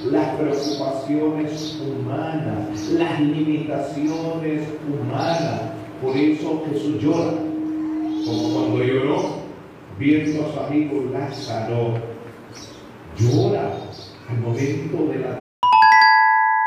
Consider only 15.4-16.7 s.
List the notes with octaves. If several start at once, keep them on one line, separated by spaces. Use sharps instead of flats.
B5
A5
G#6
B6
G#6